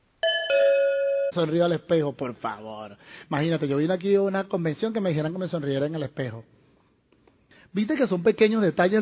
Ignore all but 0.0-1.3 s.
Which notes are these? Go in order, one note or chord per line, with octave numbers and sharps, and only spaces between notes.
E5
C#5